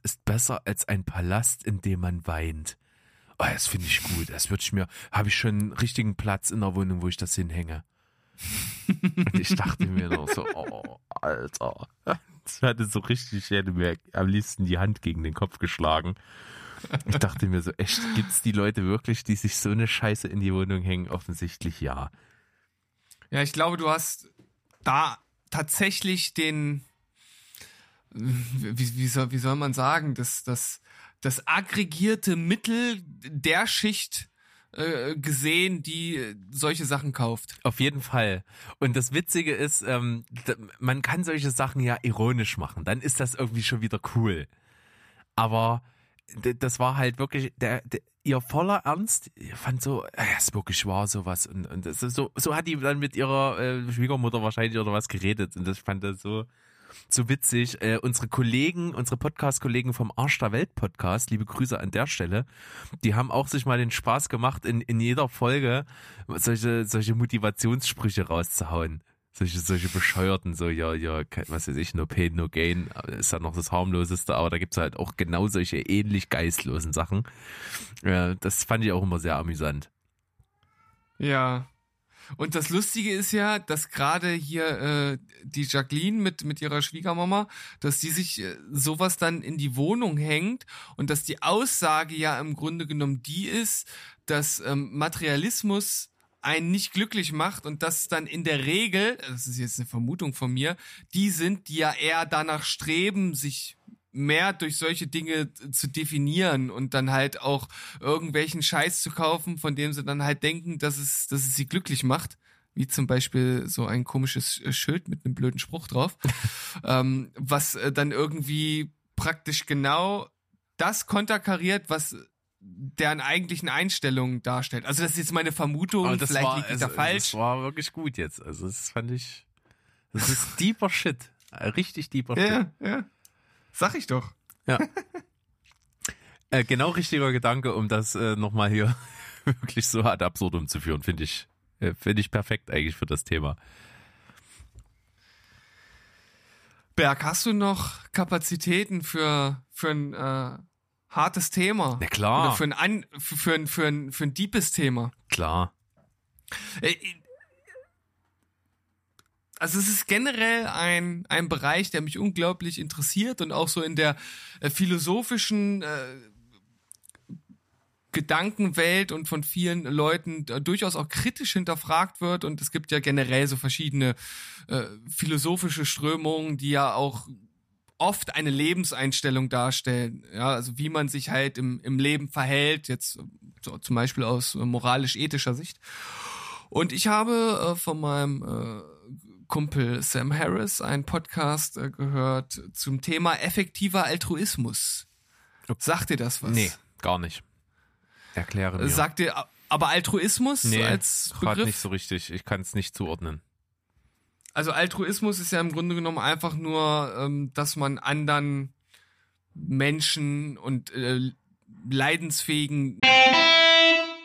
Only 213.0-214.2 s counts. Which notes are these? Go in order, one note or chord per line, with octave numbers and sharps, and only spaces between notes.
C4
E4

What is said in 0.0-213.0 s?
ist besser als ein Palast, in dem man weint. Oh, das finde ich gut. Das würde ich mir, habe ich schon einen richtigen Platz in der Wohnung, wo ich das hinhänge. Und ich dachte mir noch so, oh, Alter. Das hatte so richtig, ich hätte mir am liebsten die Hand gegen den Kopf geschlagen. Ich dachte mir so, echt, gibt's die Leute wirklich, die sich so eine Scheiße in die Wohnung hängen? Offensichtlich ja. Ja, ich glaube, du hast da tatsächlich den, wie, wie, soll, wie soll man sagen, das, das, das aggregierte Mittel der Schicht äh, gesehen, die solche Sachen kauft. Auf jeden Fall. Und das Witzige ist, ähm, man kann solche Sachen ja ironisch machen. Dann ist das irgendwie schon wieder cool. Aber das war halt wirklich der, der ihr voller Ernst. Fand so, es ist wirklich wahr sowas und und das ist so so hat die dann mit ihrer äh, Schwiegermutter wahrscheinlich oder was geredet und das fand er so so witzig. Äh, unsere Kollegen, unsere Podcast-Kollegen vom Arsch der Welt Podcast, liebe Grüße an der Stelle, die haben auch sich mal den Spaß gemacht, in, in jeder Folge solche, solche Motivationssprüche rauszuhauen solche, solche bescheuerten, so, ja, ja, was weiß ich, no pain, no gain, ist ja noch das harmloseste, aber da gibt's halt auch genau solche ähnlich geistlosen Sachen. Ja, das fand ich auch immer sehr amüsant. Ja. Und das Lustige ist ja, dass gerade hier äh, die Jacqueline mit mit ihrer Schwiegermama, dass die sich äh, sowas dann in die Wohnung hängt und dass die Aussage ja im Grunde genommen die ist, dass ähm, Materialismus einen nicht glücklich macht und das dann in der Regel, das ist jetzt eine Vermutung von mir, die sind, die ja eher danach streben, sich mehr durch solche Dinge zu definieren und dann halt auch irgendwelchen Scheiß zu kaufen, von dem sie dann halt denken, dass es, dass es sie glücklich macht. Wie zum Beispiel so ein komisches Schild mit einem blöden Spruch drauf, ähm, was äh, dann irgendwie praktisch genau das konterkariert, was deren eigentlichen Einstellungen darstellt. Also das ist jetzt meine Vermutung, Aber das vielleicht war, liegt also, da falsch. Das war wirklich gut jetzt. Also das fand ich, das ist deeper Shit. Richtig deeper ja, Shit. Ja, Sag ich doch. Ja. äh, genau richtiger Gedanke, um das äh, nochmal hier wirklich so ad absurdum zu führen, finde ich, äh, finde ich perfekt eigentlich für das Thema. Berg, hast du noch Kapazitäten für, für ein äh, hartes Thema. Na klar. Oder für ein, an, für, ein, für ein, für ein deepes Thema. Klar. Äh, also es ist generell ein, ein Bereich, der mich unglaublich interessiert und auch so in der äh, philosophischen äh, Gedankenwelt und von vielen Leuten äh, durchaus auch kritisch hinterfragt wird. Und es gibt ja generell so verschiedene äh, philosophische Strömungen, die ja auch oft eine Lebenseinstellung darstellen, ja, also wie man sich halt im, im Leben verhält, jetzt so, zum Beispiel aus moralisch-ethischer Sicht. Und ich habe äh, von meinem äh, Kumpel Sam Harris einen Podcast äh, gehört zum Thema effektiver Altruismus. Sagt dir das was? Nee, gar nicht. Erkläre mir. Sagt dir aber Altruismus nee, als Begriff? nicht so richtig. Ich kann es nicht zuordnen. Also Altruismus ist ja im Grunde genommen einfach nur, ähm, dass man anderen Menschen und äh, leidensfähigen